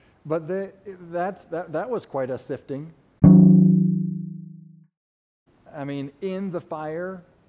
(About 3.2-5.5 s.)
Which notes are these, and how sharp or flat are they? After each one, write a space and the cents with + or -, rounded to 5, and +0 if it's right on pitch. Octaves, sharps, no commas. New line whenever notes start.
D#3 +35 F#3 +0 D4 -40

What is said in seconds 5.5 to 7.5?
I mean, in the fire,